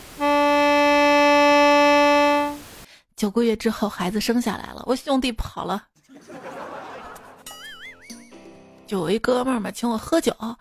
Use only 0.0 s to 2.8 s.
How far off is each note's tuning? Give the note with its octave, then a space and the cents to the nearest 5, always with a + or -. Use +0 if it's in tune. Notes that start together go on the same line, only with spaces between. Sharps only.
D4 -20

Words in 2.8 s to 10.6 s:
九个月之后，孩子生下来了，我兄弟跑了。有一哥们儿嘛，请我喝酒，